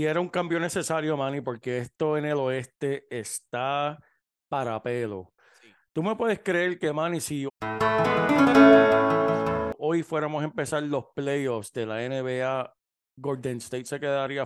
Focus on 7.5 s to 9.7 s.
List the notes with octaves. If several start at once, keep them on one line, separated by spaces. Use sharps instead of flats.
A2
A2 A3
E3
G#3 B3
E3
D4
E3 C#4
B3
A2 A3 C#4
A2
A2
E3
E3
E2